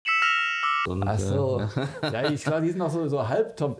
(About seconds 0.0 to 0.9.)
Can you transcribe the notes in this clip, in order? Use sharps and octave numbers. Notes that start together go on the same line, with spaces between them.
E6 B6 C#7 E7 F#7
E6 F6 A#6 B6 F7
D6 E6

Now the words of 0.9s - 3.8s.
Und, Ach so. Äh, ja, ich glaube, die sind noch so, so halbtop.